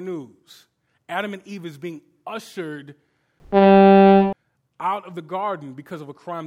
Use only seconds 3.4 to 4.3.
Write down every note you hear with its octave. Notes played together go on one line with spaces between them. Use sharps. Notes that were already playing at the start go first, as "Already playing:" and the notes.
G3